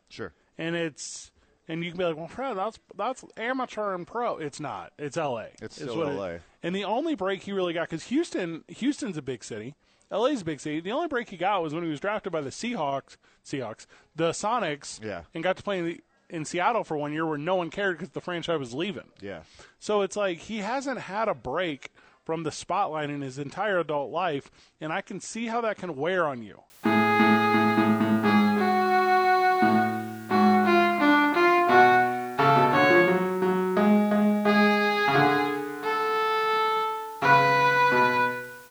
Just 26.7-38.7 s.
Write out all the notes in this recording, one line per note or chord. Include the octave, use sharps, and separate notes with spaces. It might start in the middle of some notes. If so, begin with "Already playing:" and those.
A2 G#4
A2
A2
A2
A2
G#2 G#4
F#4
A2
G#2 F#4
F4
D4
F4
B2 F#4
C#3 A4
B2
D3 C#5
F3
F#3
F#3
G#3
G#3
G#3 G#4
C#3
D3
A4
C#3 B4
B2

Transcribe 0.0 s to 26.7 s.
Sure. And it's and you can be like, well, Fred, that's that's amateur and pro. It's not. It's LA. It's still what it- LA. and the only break he really got because Houston, Houston's a big city. LA's a big city. The only break he got was when he was drafted by the Seahawks, Seahawks, the Sonics, Yeah. and got to play in, the, in Seattle for one year where no one cared because the franchise was leaving. Yeah. So it's like he hasn't had a break from the spotlight in his entire adult life, and I can see how that can wear on you.